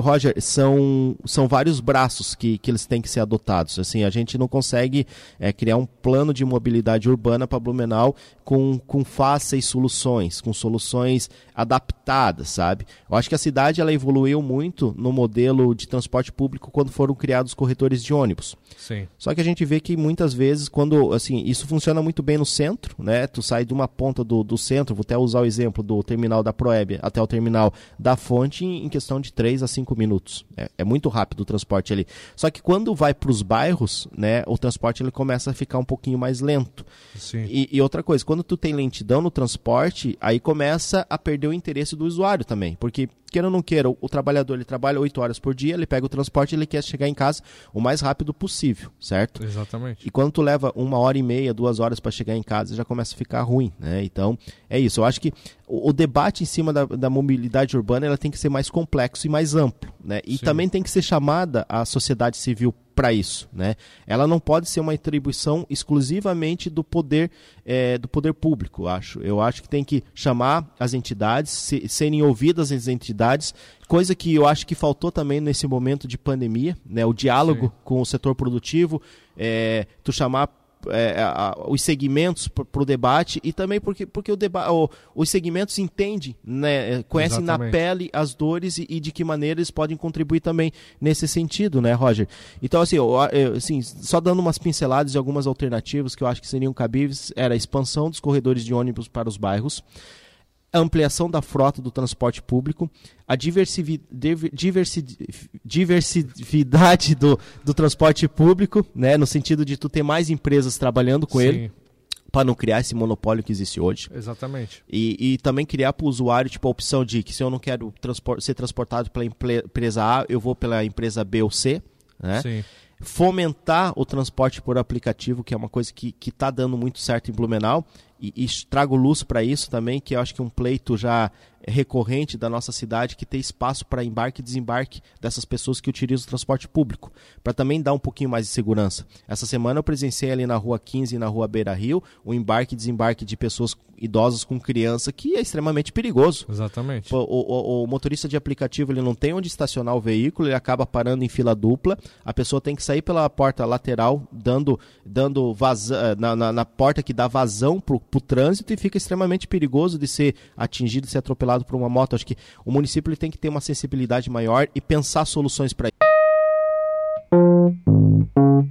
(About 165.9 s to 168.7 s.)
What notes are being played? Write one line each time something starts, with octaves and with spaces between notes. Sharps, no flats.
D#5
F3
G#1
C#3